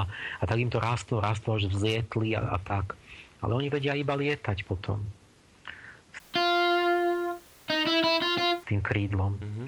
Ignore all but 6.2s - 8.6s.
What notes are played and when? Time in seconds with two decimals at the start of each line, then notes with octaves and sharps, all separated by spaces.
6.36 F4
7.70 D#4
7.87 E4
8.04 E4
8.22 F4
8.38 F4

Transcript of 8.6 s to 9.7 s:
tým krídlom. Mm-hmm.